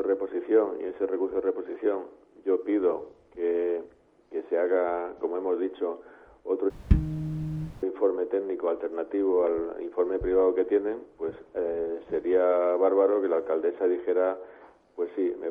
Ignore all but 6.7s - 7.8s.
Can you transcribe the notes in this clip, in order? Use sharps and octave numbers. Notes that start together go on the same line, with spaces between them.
D#3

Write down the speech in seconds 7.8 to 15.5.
informe técnico alternativo al informe privado que tienen, pues eh, sería bárbaro que la alcaldesa dijera, pues sí, me